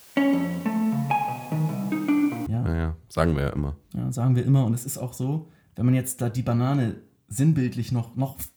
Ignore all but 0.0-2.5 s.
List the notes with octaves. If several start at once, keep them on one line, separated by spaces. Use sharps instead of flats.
C#4
F2
A3
C#3
G#5
B2
D#3
C2
D#4
D4
A#2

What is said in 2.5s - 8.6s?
ja. Ja. ja, sagen wir ja immer. Ja, sagen wir immer. Und es ist auch so, wenn man jetzt da die Banane sinnbildlich noch, noch